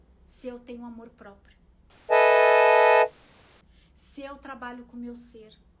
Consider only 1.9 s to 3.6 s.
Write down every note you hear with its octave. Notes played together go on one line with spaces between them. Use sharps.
A4 B4 D#5 E5 G#5 A5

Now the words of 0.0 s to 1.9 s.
se eu tenho amor próprio.